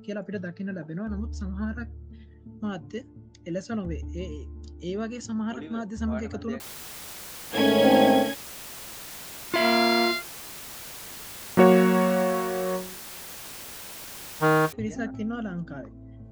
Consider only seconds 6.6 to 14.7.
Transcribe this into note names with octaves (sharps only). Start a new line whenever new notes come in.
G#2 D#3 A3 C#4 G#6
C4
A#3 F4 E5 F5
F#3 A#3 F#4 C#5
D#3